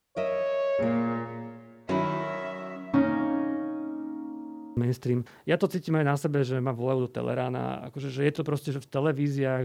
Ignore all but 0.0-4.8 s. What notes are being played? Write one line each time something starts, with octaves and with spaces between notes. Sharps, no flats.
A#4 C#5 D#5 E5
A#2 A#3 G#4
D#3 F#3 C#4 E4 E5
A#3 C#4 D#4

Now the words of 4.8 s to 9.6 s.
mainstream. Ja to cítim aj na sebe, že ma volajú do Telerána, akože, že je to proste že v televíziách,